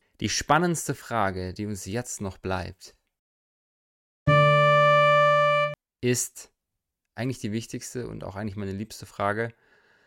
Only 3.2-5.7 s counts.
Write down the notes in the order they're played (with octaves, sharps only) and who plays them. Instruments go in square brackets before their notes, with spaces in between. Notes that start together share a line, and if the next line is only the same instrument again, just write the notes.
[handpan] D3 [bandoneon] D5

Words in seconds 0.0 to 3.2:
Die spannendste Frage, die uns jetzt noch bleibt,